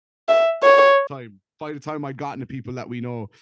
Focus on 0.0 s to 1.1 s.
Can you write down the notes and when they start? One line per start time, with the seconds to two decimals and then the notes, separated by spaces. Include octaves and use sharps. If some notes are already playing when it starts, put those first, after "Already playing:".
0.29 E5
0.63 C#5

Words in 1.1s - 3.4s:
time, by the time I'd gotten to people that we know,